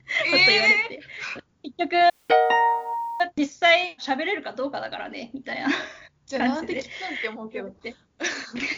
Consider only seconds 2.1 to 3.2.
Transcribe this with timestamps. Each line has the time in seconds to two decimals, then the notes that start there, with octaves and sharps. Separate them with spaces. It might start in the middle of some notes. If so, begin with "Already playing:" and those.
2.30 A#4 D#5 F#5
2.50 A#5